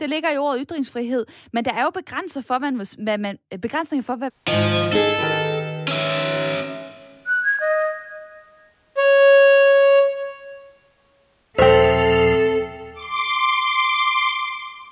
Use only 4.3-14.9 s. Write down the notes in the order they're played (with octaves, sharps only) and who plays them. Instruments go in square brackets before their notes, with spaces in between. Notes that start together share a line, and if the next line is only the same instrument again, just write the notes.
[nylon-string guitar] G#2 D#3 [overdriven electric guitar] F3
[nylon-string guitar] D#4 G#4 [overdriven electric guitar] A4
[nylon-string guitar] D#3 G4 B4
[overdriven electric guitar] C#4 E5
[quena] F#6
G#6
D#5
[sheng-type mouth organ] C#5
[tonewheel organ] D#2 A#2 F3 [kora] C4 E5 [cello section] A4 [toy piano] C5
[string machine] C6 D6